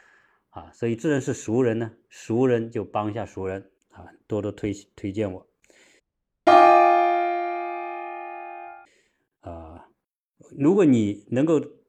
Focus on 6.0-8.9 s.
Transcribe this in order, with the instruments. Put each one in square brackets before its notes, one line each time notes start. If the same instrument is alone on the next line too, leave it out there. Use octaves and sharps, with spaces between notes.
[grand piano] F4 D#5 G5 G#5 D6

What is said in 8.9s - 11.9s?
啊，如果你能够，